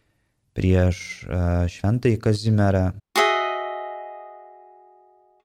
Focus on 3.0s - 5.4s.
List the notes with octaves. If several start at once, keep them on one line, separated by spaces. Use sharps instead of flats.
F#4 G#4 D#5 E5